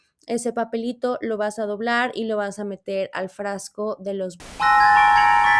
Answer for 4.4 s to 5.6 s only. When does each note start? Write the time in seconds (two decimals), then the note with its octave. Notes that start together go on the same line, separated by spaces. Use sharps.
4.60 G#5 A5 C6 E6 F#6 A#6
4.80 G#6 A6
4.96 A#5 C#6 D7
5.15 A#5 G#6 A#6 C#7 F7 F#7
5.44 C#6 A6 B6